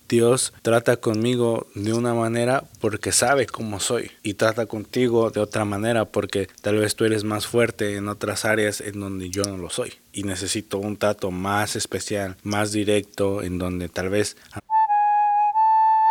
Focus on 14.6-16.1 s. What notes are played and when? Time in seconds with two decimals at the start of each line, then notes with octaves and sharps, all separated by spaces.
14.70 A5
14.87 G#5
15.53 A5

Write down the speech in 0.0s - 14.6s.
Dios trata conmigo de una manera porque sabe cómo soy y trata contigo de otra manera porque tal vez tú eres más fuerte en otras áreas en donde yo no lo soy y necesito un trato más especial, más directo, en donde tal vez a